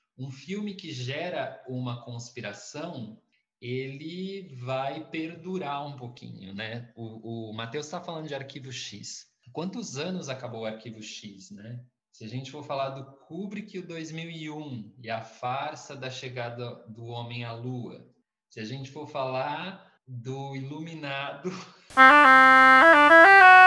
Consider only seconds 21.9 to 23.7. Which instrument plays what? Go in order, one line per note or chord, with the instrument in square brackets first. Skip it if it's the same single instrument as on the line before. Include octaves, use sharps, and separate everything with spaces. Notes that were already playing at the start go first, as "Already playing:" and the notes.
[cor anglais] C4
D4
C4
E4
D4
E4
G4
F#4